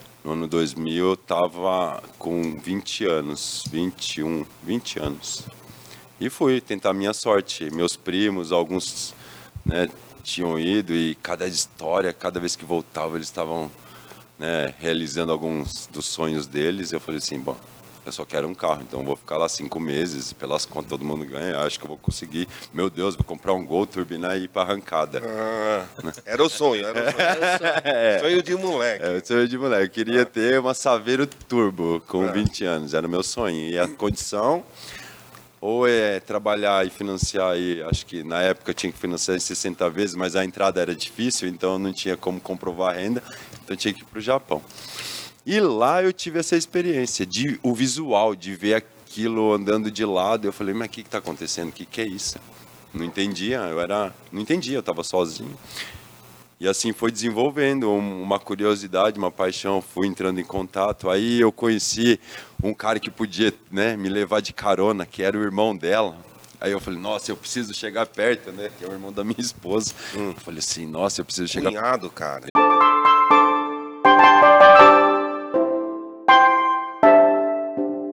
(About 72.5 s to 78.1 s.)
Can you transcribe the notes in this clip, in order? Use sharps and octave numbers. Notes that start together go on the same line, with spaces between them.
D4 A4 C5 A5 D6
D6
C6 E6
C6 E6
D4 A4 C5 A5 D6
D4 G4 C5 G5 C6
A5
G5 C6
D5 G5
D5 G5
E6
D4 G4 C5 A5 D6
E4 C5
E4 C5 G5 C6
D4 G4 C5 E5 A5
D4 G4 C5